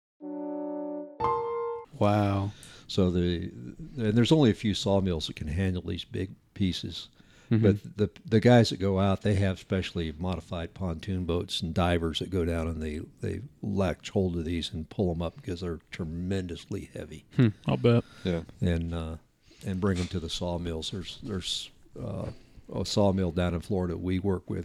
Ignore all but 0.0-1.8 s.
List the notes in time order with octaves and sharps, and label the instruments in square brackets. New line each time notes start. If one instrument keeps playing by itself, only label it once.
[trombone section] F#3 D4
[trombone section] A#4 [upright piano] A5 C6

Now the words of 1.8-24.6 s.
Wow. So the and there's only a few sawmills that can handle these big pieces. Mhm. But the the guys that go out, they have specially modified pontoon boats and divers that go down and they they latch hold of these and pull them up because they're tremendously heavy I'll bet. Yeah. and uh, and bring them to the sawmills. There's there's uh, a sawmill down in Florida we work with.